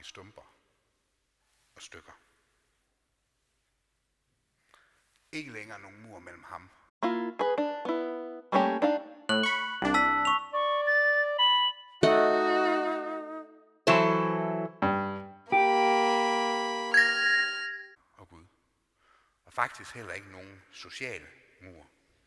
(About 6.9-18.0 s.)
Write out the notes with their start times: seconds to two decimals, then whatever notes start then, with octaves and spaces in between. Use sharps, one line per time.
7.03 A#3 E4 F4
7.39 G#4 B4
7.58 D4
7.85 B3 E4
8.52 G3 A3 A#3 C#4 G4
8.82 D4 D#4 F5
9.29 A2 F#6 F#7
9.43 B5 C#6
9.82 C2 D4
9.94 A5 E6 B6
10.25 C#6 F7
10.53 D5 C#6
10.86 A6
11.39 B5 F#7
12.03 A3 D#4 F#4 D#5 F#5
13.87 E3 F#3 E4 A4 C5
14.82 G2
15.52 A#3 G4 B5
16.94 F6 G#6 A#6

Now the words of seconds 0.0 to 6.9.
stumper og stykker. Ikke længere nogen mur mellem ham